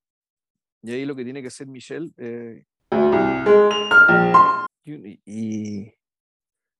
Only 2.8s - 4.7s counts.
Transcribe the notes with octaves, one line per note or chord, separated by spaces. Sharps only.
D2
C2
G#3
F7
F6
A#1
C6